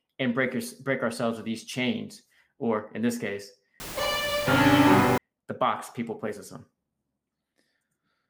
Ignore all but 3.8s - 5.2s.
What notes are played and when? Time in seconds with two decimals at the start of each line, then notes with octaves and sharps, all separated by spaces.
3.97 D5
4.47 G#1 C3 C#4 D4 F6
4.86 G2 B2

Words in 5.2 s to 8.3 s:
the box people places us in.